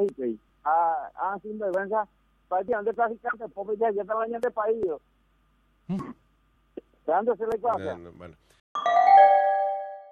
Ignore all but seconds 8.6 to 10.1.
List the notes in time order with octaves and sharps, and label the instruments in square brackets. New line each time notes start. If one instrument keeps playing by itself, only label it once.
[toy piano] D6
F5
F#5
G5
D5